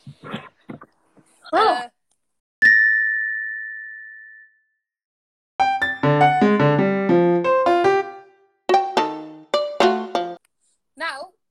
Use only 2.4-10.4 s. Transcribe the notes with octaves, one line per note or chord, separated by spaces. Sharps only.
A6 A#6
G5
A6
D3
F#5
G#3
D3
G3
F3
C5
F4
G4
F#4 G5
D#3 A4
D5
A3 F4 F#4
F3